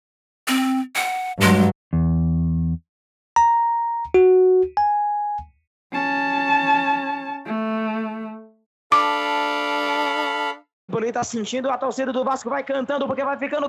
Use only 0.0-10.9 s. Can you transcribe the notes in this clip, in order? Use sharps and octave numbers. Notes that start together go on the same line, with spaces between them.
C4
F#5
G2 F#3 G#3
E2
A#5
F#4
G#5
C#4 A5
A3
D4 A4 F5 B5 D6